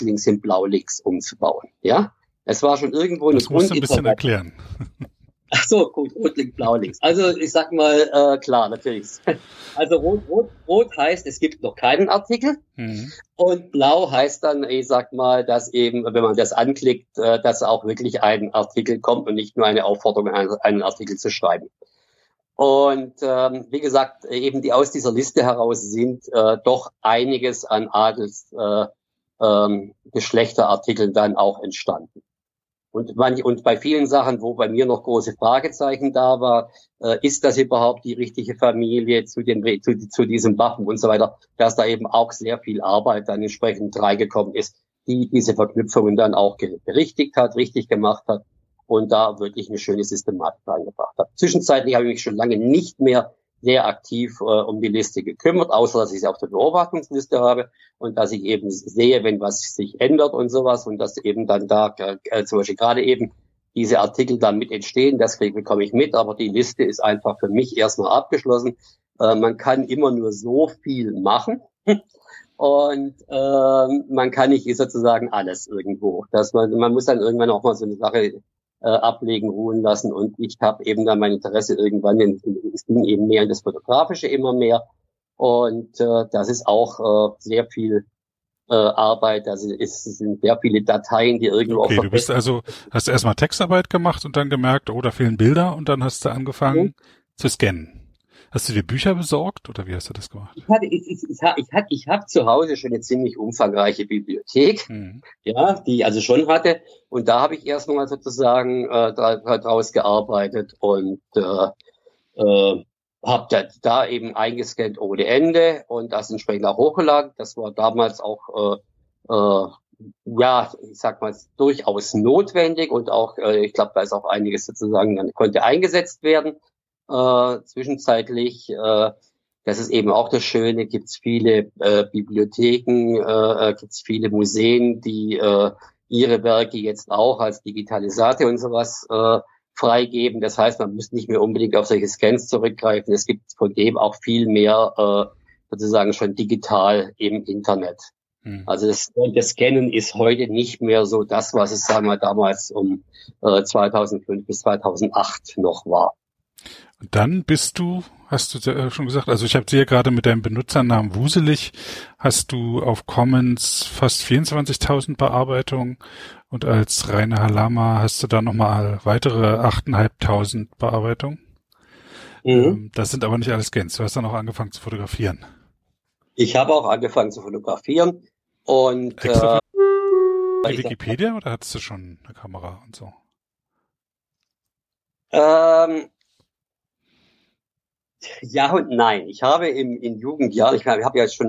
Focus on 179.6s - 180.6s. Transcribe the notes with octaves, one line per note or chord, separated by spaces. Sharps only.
G4
F#4